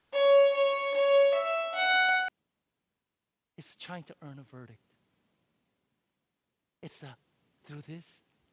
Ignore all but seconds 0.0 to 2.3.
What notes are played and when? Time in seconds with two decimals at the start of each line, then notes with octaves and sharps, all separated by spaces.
0.13 C#5
0.53 C#5
0.94 C#5
1.34 E5
1.75 F#5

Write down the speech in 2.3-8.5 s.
It's trying to earn a verdict. It's the, through this,